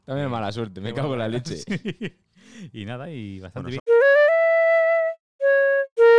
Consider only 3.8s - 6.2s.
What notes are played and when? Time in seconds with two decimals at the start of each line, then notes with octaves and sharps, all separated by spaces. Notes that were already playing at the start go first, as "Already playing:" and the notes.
3.88 A#4
4.01 C#5
4.15 D5
4.28 E5
5.41 C#5
5.98 A#4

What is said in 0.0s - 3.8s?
También mala suerte, me cago en la leche. Sí. Y nada, y bastante Bueno, bien.